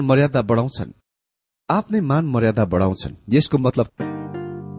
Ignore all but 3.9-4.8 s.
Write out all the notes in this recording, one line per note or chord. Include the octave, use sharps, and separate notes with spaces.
G2 D3 G3 A#3 D#4
F4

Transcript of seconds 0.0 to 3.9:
मर्यादा बढाउँछन्। आफ्नै मान मर्यादा बढाउँछन्। यसको मतलब